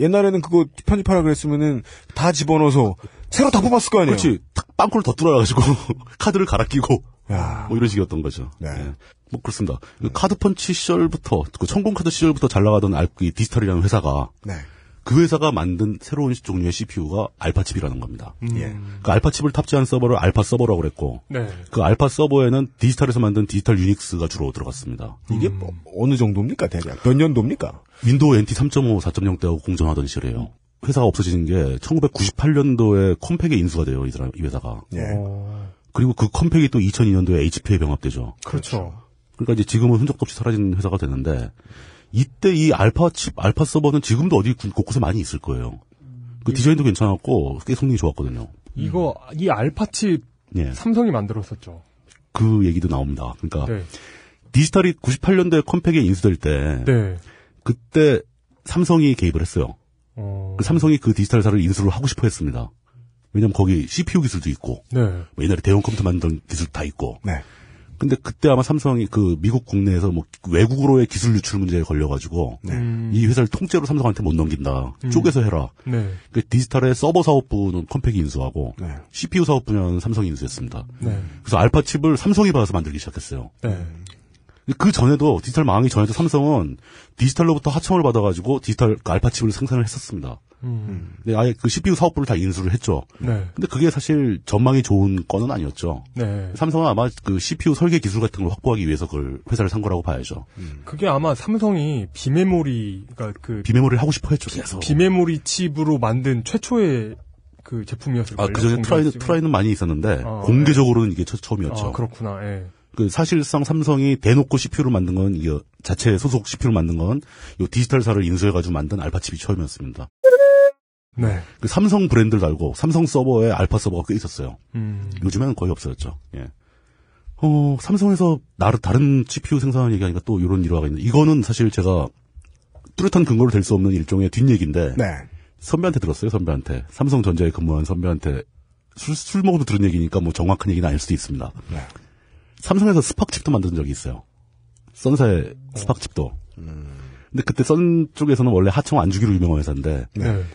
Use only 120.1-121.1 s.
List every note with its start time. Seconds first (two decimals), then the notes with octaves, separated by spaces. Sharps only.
120.24 C5
120.31 B4
120.38 C#5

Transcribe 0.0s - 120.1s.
옛날에는 그거 편집하라 그랬으면은 다 집어넣어서 새로 다 뽑았을 거 아니에요. 그렇지. 탁 빵꾸를 더 뚫어가지고 카드를 갈아 끼고 야. 뭐 이런 식이었던 거죠. 네. 예. 뭐 그렇습니다. 그 카드 펀치 시절부터 그 천공 카드 시절부터 잘 나가던 알, 이 디지털이라는 회사가 네. 그 회사가 만든 새로운 종류의 CPU가 알파칩이라는 겁니다. 예. 그 알파칩을 탑재한 서버를 알파 서버라고 그랬고 네. 그 알파 서버에는 디지털에서 만든 디지털 유닉스가 주로 들어갔습니다. 이게 뭐 어느 정도입니까, 대략? 몇 년도입니까? 윈도우 NT 3.5, 4.0 때하고 공존하던 시절이에요. 회사가 없어지는 게 1998년도에 컴팩에 인수가 돼요, 이, 사람, 이 회사가. 예. 그리고 그 컴팩이 또 2002년도에 HP에 병합되죠. 그렇죠. 그러니까 이제 지금은 흔적도 없이 사라진 회사가 되는데 이때 이 알파 칩, 알파 서버는 지금도 어디 곳곳에 많이 있을 거예요. 그 디자인도 괜찮았고 꽤 성능이 좋았거든요. 이거 이 알파 칩 예. 삼성이 만들었었죠. 그 얘기도 나옵니다. 그러니까 네. 디지털이 98년도에 컴팩에 인수될 때 네. 그때 삼성이 개입을 했어요. 어. 그 삼성이 그 디지털사를 인수를 하고 싶어 했습니다. 왜냐면 거기 CPU 기술도 있고 네. 뭐 옛날에 대형 컴퓨터 만든 기술 다 있고 네. 근데 그때 아마 삼성이 그 미국 국내에서 뭐 외국으로의 기술 유출 문제에 걸려가지고 음. 이 회사를 통째로 삼성한테 못 넘긴다. 음. 쪼개서 해라. 네. 그 디지털의 서버 사업부는 컴팩이 인수하고 네. CPU 사업부는 삼성이 인수했습니다. 네. 그래서 알파 칩을 삼성이 받아서 만들기 시작했어요. 네. 그 전에도 디지털 망하기 전에도 삼성은 디지털로부터 하청을 받아가지고 디지털 그 알파 칩을 생산을 했었습니다. 음. 근데 아예 그 CPU 사업부를 다 인수를 했죠. 네. 근데 그게 사실 전망이 좋은 건은 아니었죠. 네. 삼성은 아마 그 CPU 설계 기술 같은 걸 확보하기 위해서 그걸 회사를 산 거라고 봐야죠. 그게 아마 삼성이 비메모리, 그러니까 그 비메모리를 하고 싶어 했죠, 계속. 비메모리 칩으로 만든 최초의 그 제품이었을 아, 거예요. 그 전에 try는, 공개했지만. try는 많이 있었는데, 아, 공개적으로는 이게 처, 음이었죠 아, 그렇구나. 예. 그 사실상 삼성이 대놓고 CPU를 만든 건, 이게 자체 소속 CPU를 만든 건, 요 디지털사를 인수해가지고 만든 알파칩이 처음이었습니다.